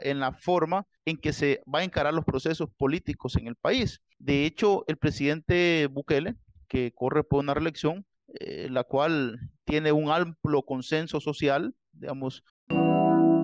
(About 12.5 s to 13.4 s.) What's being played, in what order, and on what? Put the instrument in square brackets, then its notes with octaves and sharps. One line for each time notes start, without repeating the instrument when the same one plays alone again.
[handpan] E3 G3 [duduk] B3 [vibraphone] C#4 [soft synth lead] E4